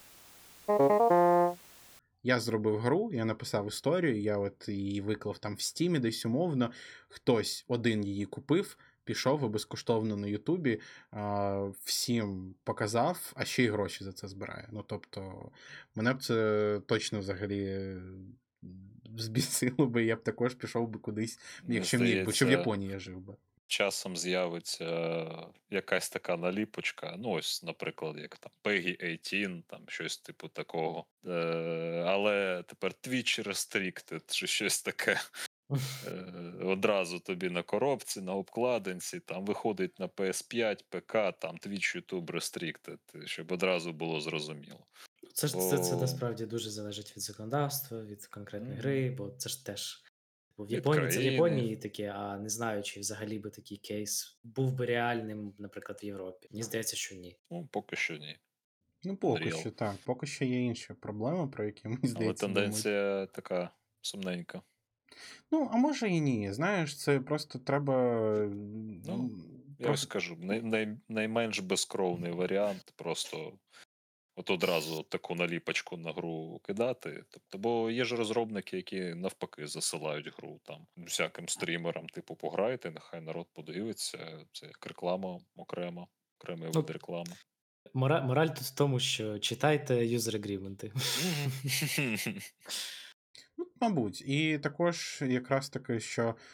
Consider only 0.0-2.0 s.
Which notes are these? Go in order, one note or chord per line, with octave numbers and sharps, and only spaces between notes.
G#3
C#3
G#3
A#3
F3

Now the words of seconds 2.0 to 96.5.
Я зробив гру, я написав історію, я от її виклав там в стімі, десь умовно. Хтось один її купив, пішов і безкоштовно на Ютубі, всім показав, а ще й гроші за це збирає. Ну тобто, мене б це точно взагалі збісило би, я б також пішов би кудись, Мені якщо би, чи в Японії я жив би. Часом з'явиться якась така наліпочка. Ну, ось, наприклад, як там Peggy 18, там щось типу такого. Е, але тепер Twitch Restricted, чи щось таке. Е, одразу тобі на коробці, на обкладинці, там виходить на PS5, ПК, там Twitch, YouTube Restricted, щоб одразу було зрозуміло. Це ж це, це Бо- насправді дуже залежить від законодавства, від конкретної Мгм. гри, бо це ж теж. Типу, В Японії це в країни. Японії таке, а не знаю, чи взагалі би такий кейс був би реальним, наприклад, в Європі. Мені здається, що ні. Ну, поки що ні. Ну, поки Unreal. що так. Поки що є інші проблеми, про які Але здається. думають. тенденція така сумненька. Ну, а може і ні. Знаєш, це просто треба. Ну, м, Я просто... скажу, най, най, найменш безкровний варіант, просто от одразу таку наліпочку на гру кидати. Тобто, бо є ж розробники, які навпаки засилають гру там всяким стрімерам, типу, пограйте, нехай народ подивиться. Це як реклама окрема, окремий Ну, вид реклами. Мора, мораль тут в тому, що читайте юзер агріменти. Ну, мабуть, і також якраз таки, що